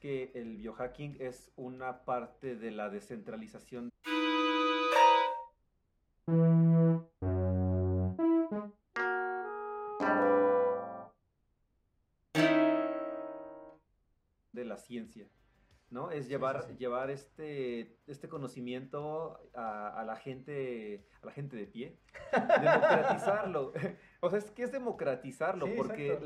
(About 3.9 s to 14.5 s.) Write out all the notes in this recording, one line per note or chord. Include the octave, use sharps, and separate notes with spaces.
D#4 E4 B4 D#6
C5 D5 A#5
E3
F#2
E4
G#3
A#3 F#4
G#4
F2 A2 G3 G#3 D4 G#4 C5
B4 F5 D6
D#3 C#4 D#4 E4 E5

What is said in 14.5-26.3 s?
de la ciencia, ¿no? Es Sí, llevar, sí, sí. llevar este, este conocimiento a, a la gente, a la gente de pie, democratizarlo. o sea, es que es democratizarlo, Sí, porque exacto.